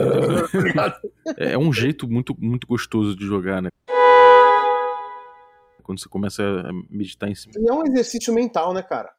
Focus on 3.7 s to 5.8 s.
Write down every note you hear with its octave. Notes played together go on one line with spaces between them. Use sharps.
G#4 B4